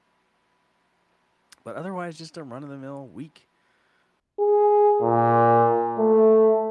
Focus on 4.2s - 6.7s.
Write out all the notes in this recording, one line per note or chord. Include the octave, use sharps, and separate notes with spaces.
G#4
A#2
A3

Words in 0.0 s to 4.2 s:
but otherwise, just a run of the mill week.